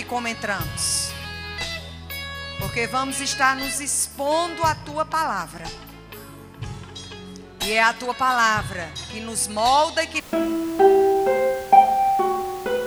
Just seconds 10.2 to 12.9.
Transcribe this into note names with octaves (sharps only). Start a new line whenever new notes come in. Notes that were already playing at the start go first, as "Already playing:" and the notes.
E4
G4
C5
G5
F#4
B4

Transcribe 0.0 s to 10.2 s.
como entramos. Porque vamos estar nos expondo à tua palavra. E é a tua palavra que nos molda e que